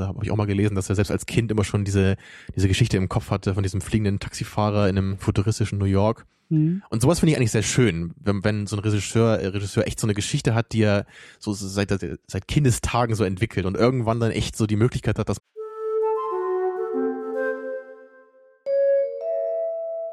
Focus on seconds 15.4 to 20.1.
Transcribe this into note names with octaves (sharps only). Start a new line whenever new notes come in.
A4
A5
C6
F#4
A4
C4
A4
C5
C#5
A#4
E5